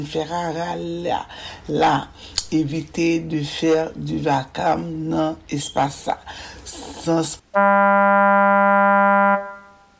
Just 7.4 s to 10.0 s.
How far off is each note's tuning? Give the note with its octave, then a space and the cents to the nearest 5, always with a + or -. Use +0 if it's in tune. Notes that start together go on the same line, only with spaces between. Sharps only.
G3 +30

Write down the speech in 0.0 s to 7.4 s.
fe rara la. La, evite de fer du vakam nan espasa. Sans